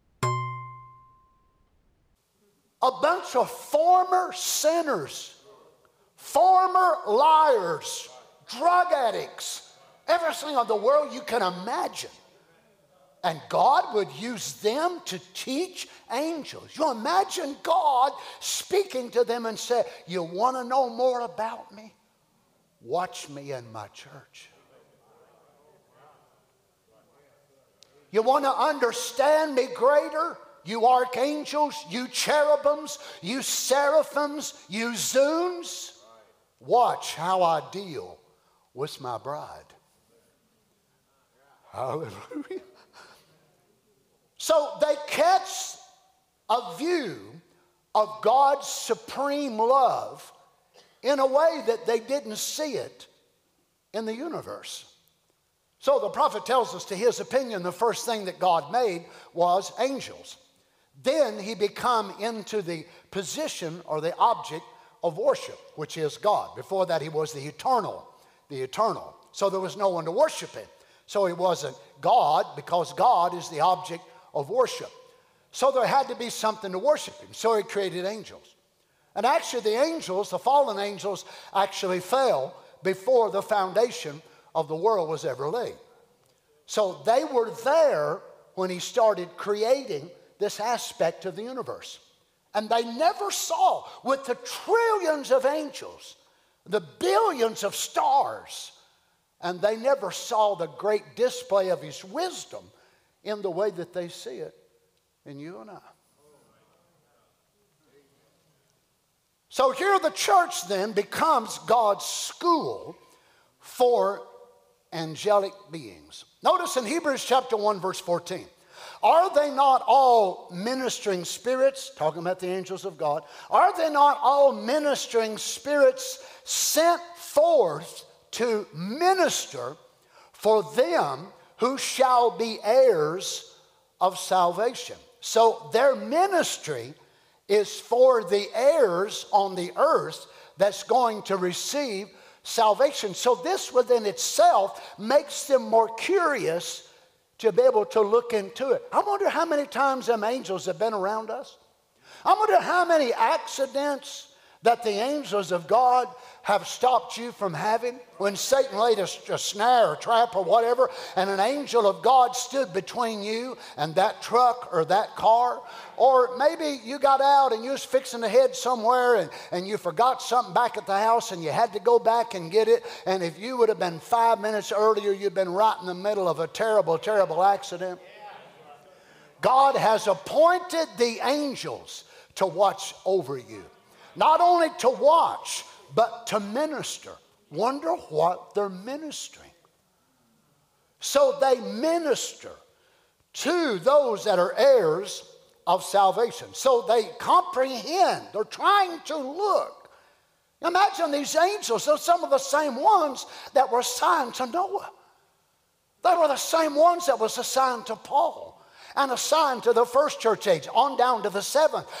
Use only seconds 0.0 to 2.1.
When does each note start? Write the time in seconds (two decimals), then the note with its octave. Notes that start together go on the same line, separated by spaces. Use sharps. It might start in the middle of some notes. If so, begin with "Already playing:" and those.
0.23 B2 C6